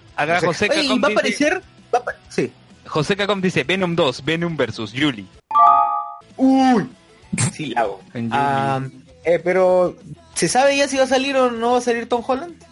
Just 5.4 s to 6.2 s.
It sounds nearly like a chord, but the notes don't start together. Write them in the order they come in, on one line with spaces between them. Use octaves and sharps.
A5 D6 F5 G#5 D#6